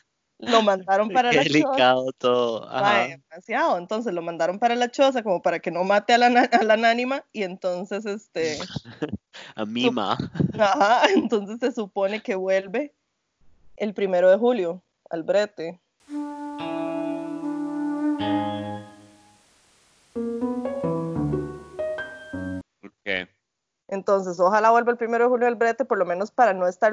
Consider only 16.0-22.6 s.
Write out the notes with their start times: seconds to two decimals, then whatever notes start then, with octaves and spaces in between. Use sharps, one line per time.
16.09 D4
16.60 E3
17.41 D4
18.20 G#2 G#3
20.16 A#3
20.41 B3
20.65 C#5
20.83 E3
21.16 D2
21.33 F#4
21.79 D#5
21.98 G6
22.33 F#2